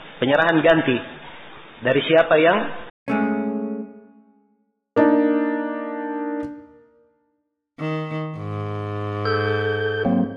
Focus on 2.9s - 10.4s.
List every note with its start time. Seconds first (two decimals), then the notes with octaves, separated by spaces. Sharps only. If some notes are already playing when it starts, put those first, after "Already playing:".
3.08 G#3 A3 C#4
4.96 A#3 D4 D#4
7.80 D#3
8.37 G#2
9.25 A4 G6
10.05 F#3 A#3 C4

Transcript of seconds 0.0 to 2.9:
penyerahan ganti dari siapa yang